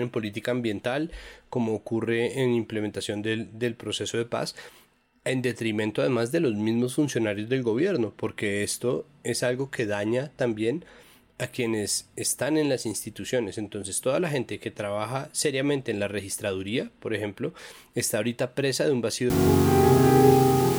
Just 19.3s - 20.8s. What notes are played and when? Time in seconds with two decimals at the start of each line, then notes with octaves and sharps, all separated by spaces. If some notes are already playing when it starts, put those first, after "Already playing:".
Already playing: F#1 E2 C#3 E3 F#4
19.46 G#4
19.65 G4
19.83 C2 C3 D#3 G#4
20.03 G4
20.22 G#4
20.60 F3